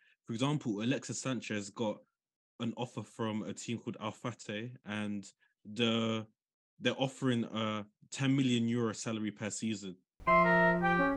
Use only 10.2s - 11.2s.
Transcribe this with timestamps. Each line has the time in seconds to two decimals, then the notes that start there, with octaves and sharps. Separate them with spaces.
10.27 F3 E5 C6
10.45 A#4
10.82 G4 G5
10.98 C#4